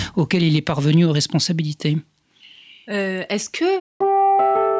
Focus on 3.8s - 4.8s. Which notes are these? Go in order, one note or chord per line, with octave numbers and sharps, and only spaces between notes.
G4
E5
A4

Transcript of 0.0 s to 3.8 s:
auquel il est parvenu aux responsabilités. Euh, est-ce que